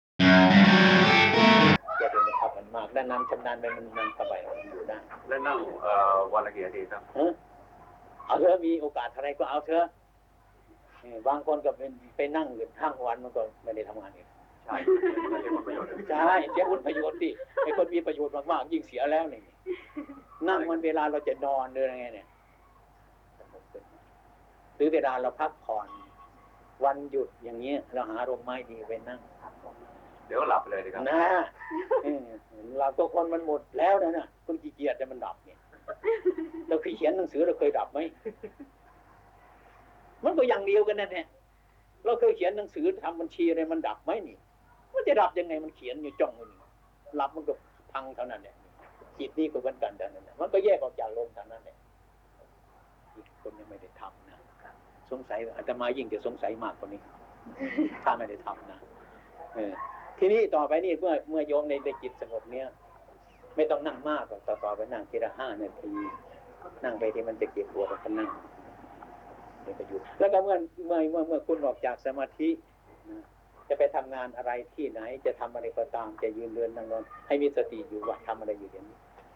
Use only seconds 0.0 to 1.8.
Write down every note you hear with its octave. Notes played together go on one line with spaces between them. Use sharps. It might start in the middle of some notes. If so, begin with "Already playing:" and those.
F#2
G2
F#3 G3
G4 A4
A3 A#4
G2 D#3